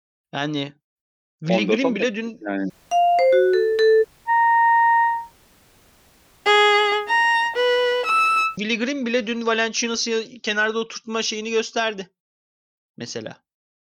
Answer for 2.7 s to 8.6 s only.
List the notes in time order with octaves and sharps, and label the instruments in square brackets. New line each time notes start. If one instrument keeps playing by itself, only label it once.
[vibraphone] F5
C5
F#4
A4
A4
[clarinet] A#5
[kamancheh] G#4
A#5
B4
E6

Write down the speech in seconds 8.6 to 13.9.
Willy Green bile dün Valenciunas'ı kenarda oturtma şeyini gösterdi. Mesela.